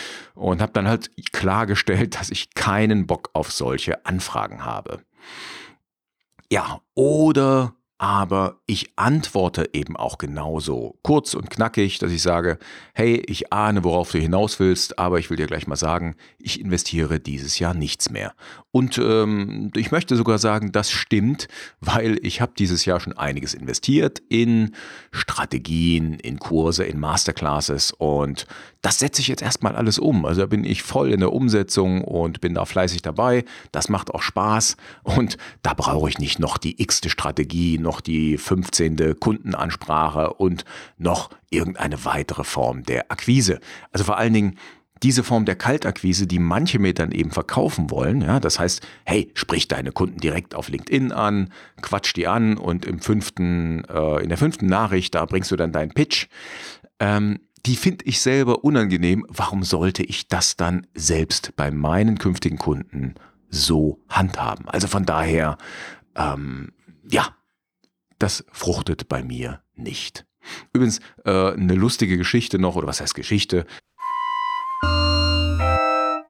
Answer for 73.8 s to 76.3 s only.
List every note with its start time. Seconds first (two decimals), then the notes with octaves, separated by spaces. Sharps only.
74.01 B5 C6
74.83 E2 D4 F6
75.60 D#4 C5 E5 G5 E6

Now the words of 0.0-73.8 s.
Und habe dann halt klargestellt, dass ich keinen Bock auf solche Anfragen habe. Ja, oder aber ich antworte eben auch genauso kurz und knackig, dass ich sage, hey, ich ahne, worauf du hinaus willst, aber ich will dir gleich mal sagen, ich investiere dieses Jahr nichts mehr. Und ähm, ich möchte sogar sagen, das stimmt, weil ich habe dieses Jahr schon einiges investiert in Strategien, in Kurse, in Masterclasses und das setze ich jetzt erstmal alles um. Also da bin ich voll in der Umsetzung und bin da fleißig dabei. Das macht auch Spaß und da brauche ich nicht noch die x-te Strategie, noch die 15. Kundenansprache und noch irgendeine weitere Form der Akquise. Also vor allen Dingen diese Form der Kaltakquise, die manche mir dann eben verkaufen wollen, ja, das heißt, hey, sprich deine Kunden direkt auf LinkedIn an, quatsch die an und im fünften, äh, in der fünften Nachricht, da bringst du dann deinen Pitch. Ähm, die finde ich selber unangenehm. Warum sollte ich das dann selbst bei meinen künftigen Kunden so handhaben? Also von daher, ähm, ja, das fruchtet bei mir nicht. Übrigens, äh, eine lustige Geschichte noch, oder was heißt Geschichte?